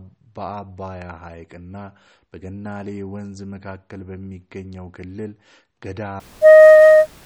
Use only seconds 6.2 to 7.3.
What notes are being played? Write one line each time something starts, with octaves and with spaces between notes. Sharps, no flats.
D#5